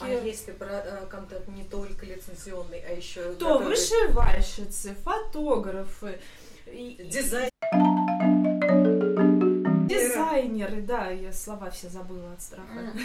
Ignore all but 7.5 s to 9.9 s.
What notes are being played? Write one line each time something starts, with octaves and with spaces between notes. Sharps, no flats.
E5
F#3 B3 D4 F5
A5
A#5
A5
F5
F#3 B3 D4 E5
D#5
D5
F#3 B3 D4 C#5
A4
G#4
F#3 B3 D4 G4
F#4
E3 G3 C4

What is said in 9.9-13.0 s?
дизайнеры, да, я слова все забыла от страха.